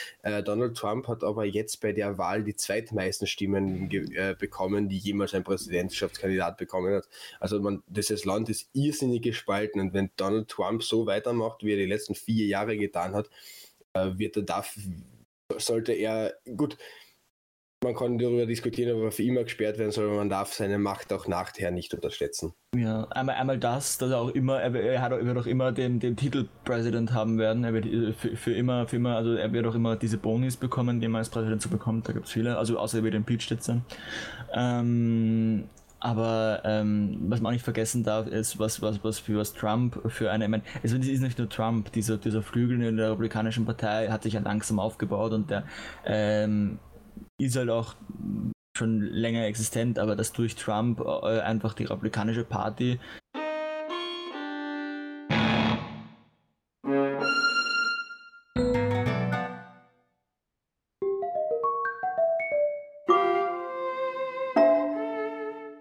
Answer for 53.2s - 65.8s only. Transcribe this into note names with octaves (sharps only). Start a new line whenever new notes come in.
D#4
F4 C#6
D4 G4
D#2 A2 G#5
C#3
F6
A1 B3 B4
G#2 A#3
F#3 F#5
B2 E3 F#3 G#3 A4 D5
F3 F#5
G4
F5
D#5
A#4
C#6
G6
F#5
E5
C#7
D5
F4 G4 F5 D6
C5
D4 E5 A#5
A4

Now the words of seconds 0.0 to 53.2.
Äh, Donald Trump hat aber jetzt bei der Wahl die zweitmeisten Stimmen äh, bekommen, die jemals ein Präsidentschaftskandidat bekommen hat. Also man, dieses Land ist irrsinnig gespalten und wenn Donald Trump so weitermacht, wie er die letzten vier Jahre getan hat, äh, wird er darf, sollte er, gut, man kann darüber diskutieren, ob er für immer gesperrt werden soll, aber man darf seine Macht auch nachher nicht unterschätzen. Ja, einmal, einmal das, dass er auch immer, er, er, hat, er wird auch immer den, den Titel President haben werden. Er wird äh, für, für immer, für immer, also er wird auch immer diese Bonis bekommen, die man als Präsident so bekommt. Da gibt es viele, also außer er wird impeached jetzt sein. Ähm, aber ähm, was man auch nicht vergessen darf, ist, was, was, was für was Trump für eine, ich meine, es ist nicht nur Trump, dieser, dieser Flügel in der Republikanischen Partei hat sich ja langsam aufgebaut und der ähm, ist halt auch schon länger existent, aber dass durch Trump äh, einfach die Republikanische Party